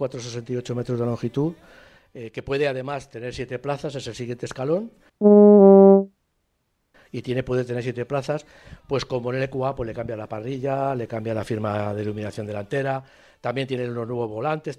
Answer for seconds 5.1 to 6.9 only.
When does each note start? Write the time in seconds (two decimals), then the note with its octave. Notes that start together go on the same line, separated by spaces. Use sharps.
5.22 G#3
5.59 G3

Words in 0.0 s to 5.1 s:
468 metros de longitud, eh, que puede además tener siete plazas, es el siguiente escalón,